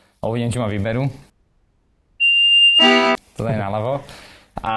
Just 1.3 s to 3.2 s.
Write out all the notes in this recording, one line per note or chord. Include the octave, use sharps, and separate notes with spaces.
F7
B3 E4 G4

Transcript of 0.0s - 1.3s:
a uvidím, či ma vyberú.